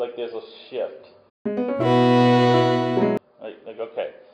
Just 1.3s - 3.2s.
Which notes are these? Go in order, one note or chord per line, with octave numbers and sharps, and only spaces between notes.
G#3
B3
C#4
B2 B3 E4 F#4 B4
E4
F#3
G#3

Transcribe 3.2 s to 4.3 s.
like like okay,